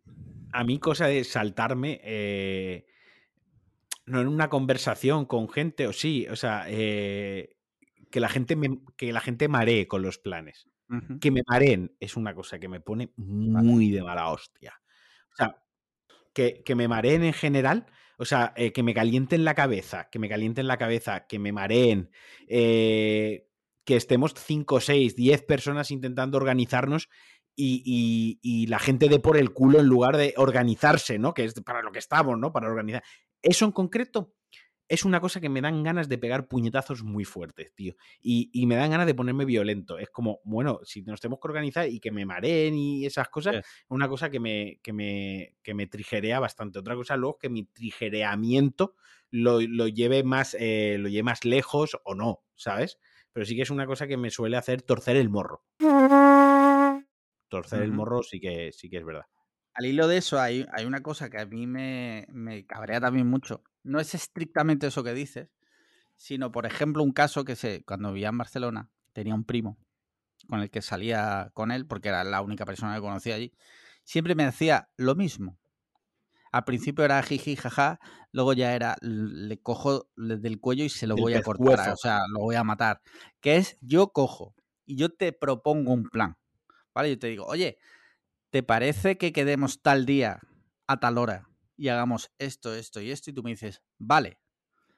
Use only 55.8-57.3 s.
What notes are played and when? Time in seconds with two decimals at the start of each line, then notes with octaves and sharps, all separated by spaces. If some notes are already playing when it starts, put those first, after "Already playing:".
55.81 D#4
55.90 C#4
56.00 C4
56.09 C#4